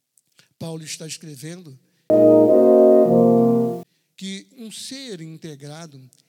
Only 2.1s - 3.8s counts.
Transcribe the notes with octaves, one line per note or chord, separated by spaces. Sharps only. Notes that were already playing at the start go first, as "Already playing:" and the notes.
Already playing: A#2 G#3 D#4 A#4 D#5
A#3 C#4 F#4 C5 D#5
C3 F3 A#3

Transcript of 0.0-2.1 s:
Paulo está escrevendo